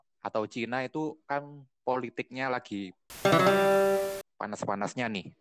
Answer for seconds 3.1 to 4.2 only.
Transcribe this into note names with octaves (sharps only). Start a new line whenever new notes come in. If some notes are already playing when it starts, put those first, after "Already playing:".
G3
E3
F#3
G3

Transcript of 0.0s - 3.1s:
atau Cina itu kan politiknya lagi